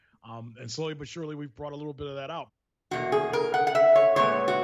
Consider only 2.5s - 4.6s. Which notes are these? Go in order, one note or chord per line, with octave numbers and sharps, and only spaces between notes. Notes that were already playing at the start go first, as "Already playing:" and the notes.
E2 B2 A#3 F#4
G#4
A#4
F#5
F#5
E5
C#5
A#2 G#3 B3 C#5
F#4